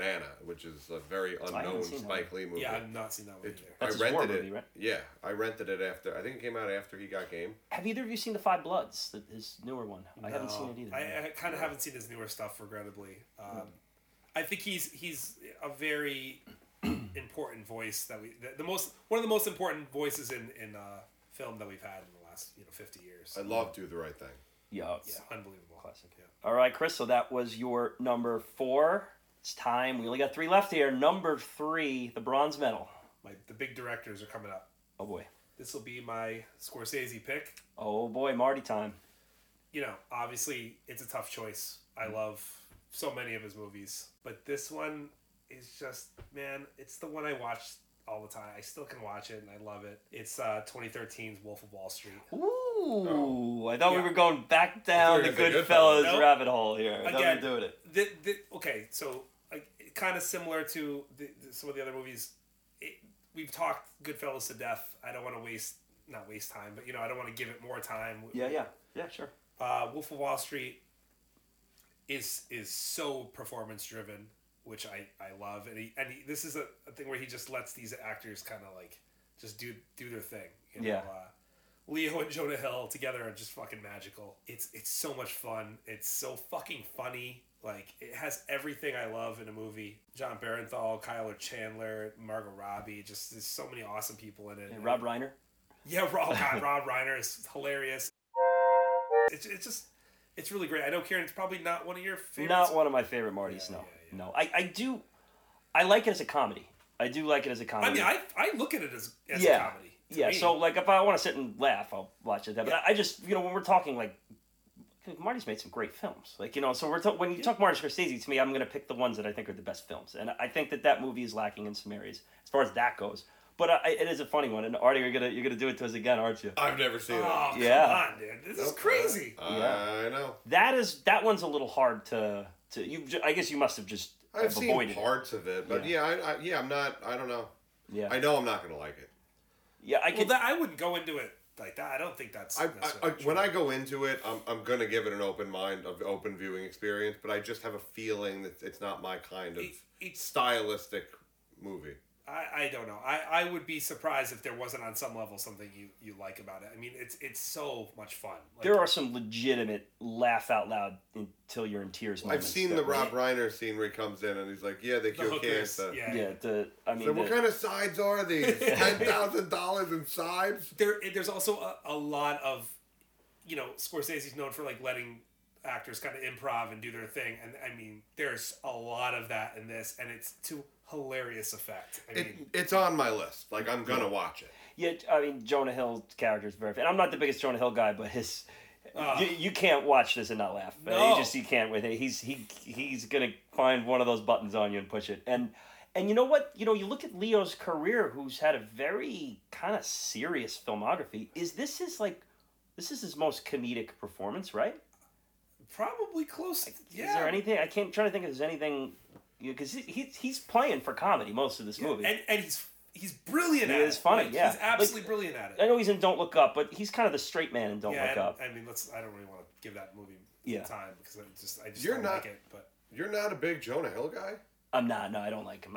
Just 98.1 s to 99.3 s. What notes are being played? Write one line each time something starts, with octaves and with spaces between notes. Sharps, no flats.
C5 F5 A#5
A#4 D5 G5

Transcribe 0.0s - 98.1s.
Anna, which is a very unknown seen that Spike. Lee movie. yeah, I've not seen that one It- either. That's I rented horror it. movie, right? Yeah, I rented it after. I think it came out after he got game. Have either of you seen the Five Bloods? The, his newer one. I haven't seen it either. I, I kind of haven't seen his newer stuff, regrettably. Um, I think he's he's a very important voice that we the, the most one of the most important voices in in uh, film that we've had in the last you know fifty years. I love Do the Right Thing. Yeah, yeah, unbelievable Classic. Yeah. All right, Chris. So that was your number four. It's time. We only got three left here. Number three, the bronze medal. My the big directors are coming up. Oh boy. This will be my Scorsese pick. Oh boy, Marty time. You know, obviously it's a tough choice. I mm-hmm. love so many of his movies, but this one is just man, it's the one I watch all the time. I still can watch it and I love it. It's uh 2013's Wolf of Wall Street. Ooh, I thought we were going back down the I thought you were gonna say Goodfellas Goodfellas. Nope. rabbit hole here. I thought we Again, doing it. The, the, okay, so like, kind of similar to the, the, some of the other movies. It, we've talked Goodfellas to death. I don't want to waste not waste time, but you know I don't want to give it more time. Yeah, yeah, yeah, sure. Uh, Wolf of Wall Street is is so performance driven, which I, I love, and he, and he, this is a, a thing where he just lets these actors kind of like just do do their thing. You know? Yeah. Uh, Leo and Jonah Hill together are just fucking magical. It's it's so much fun. It's so fucking funny. Like it has everything I love in a movie. Jon Bernthal, Kyle Chandler, Margot Robbie. Just there's so many awesome people in it. And Rob Reiner. Yeah, Rob, God, Rob Reiner is hilarious.